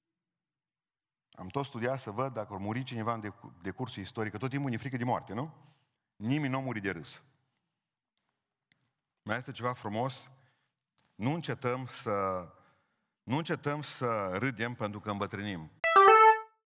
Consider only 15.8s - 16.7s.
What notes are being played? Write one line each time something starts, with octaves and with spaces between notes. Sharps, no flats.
E5
G4
A4